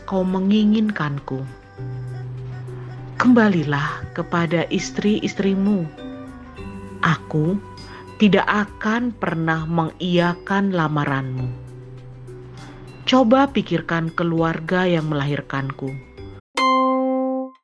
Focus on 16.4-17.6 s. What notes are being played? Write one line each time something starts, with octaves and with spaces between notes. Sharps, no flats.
C4 C6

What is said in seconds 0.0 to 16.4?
kau menginginkanku. Kembalilah kepada istri-istrimu. Aku tidak akan pernah mengiyakan lamaranmu. Coba pikirkan keluarga yang melahirkanku.